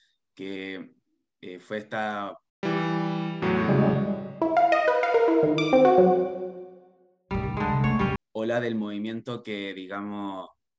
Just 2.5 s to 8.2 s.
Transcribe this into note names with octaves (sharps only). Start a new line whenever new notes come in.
E3 G3
E2 A2 F#3 F#4
C#3 G3 G#3
E4
F5
D#5
B4
F5
A#4
E4
D#3
D6
C4
F#4
F#3
A2 D#3 G3
D2
D3 G#3
C3
A3 C#5
D#1 G3 C#4